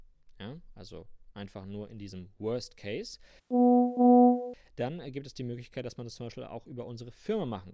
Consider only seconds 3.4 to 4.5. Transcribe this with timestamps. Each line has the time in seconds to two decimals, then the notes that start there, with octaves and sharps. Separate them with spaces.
3.52 B3
3.98 B3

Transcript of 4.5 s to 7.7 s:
dann gibt es die Möglichkeit, dass man das zum Beispiel auch über unsere Firma machen